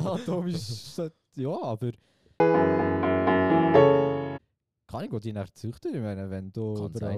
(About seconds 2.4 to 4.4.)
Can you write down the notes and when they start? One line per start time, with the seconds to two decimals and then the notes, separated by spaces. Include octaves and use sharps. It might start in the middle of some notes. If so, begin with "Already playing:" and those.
Already playing: E3 G#4 B4
2.54 F#2
2.79 F#2
3.03 F#2
3.27 F#2
3.50 E3
3.74 C#3 A4 C#5